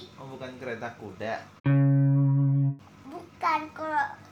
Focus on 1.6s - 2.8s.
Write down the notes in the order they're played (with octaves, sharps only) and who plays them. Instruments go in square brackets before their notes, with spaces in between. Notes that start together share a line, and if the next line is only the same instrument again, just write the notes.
[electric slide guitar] C#3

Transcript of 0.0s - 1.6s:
Oh, bukan kereta kuda.